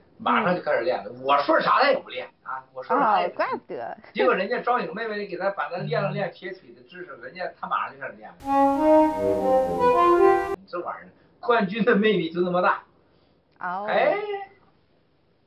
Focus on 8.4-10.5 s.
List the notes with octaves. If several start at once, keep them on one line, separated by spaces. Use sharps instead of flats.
C#4
D#4
G2
C4
F2
B4
F4
G4